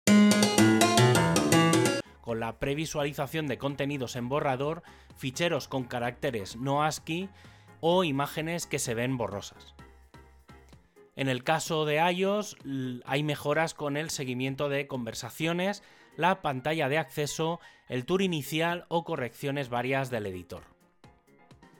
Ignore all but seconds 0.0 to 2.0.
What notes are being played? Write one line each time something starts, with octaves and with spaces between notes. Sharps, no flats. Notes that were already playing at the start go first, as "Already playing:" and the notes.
G#3
G#3
G#4
A2
F4
B2
E2
D2
E3
B2
C#4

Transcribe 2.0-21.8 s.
con la previsualización de contenidos en borrador, ficheros con caracteres no ASCII o imágenes que se ven borrosas. En el caso de iOS hay mejoras con el seguimiento de conversaciones, la pantalla de acceso, el tour inicial o correcciones varias del editor.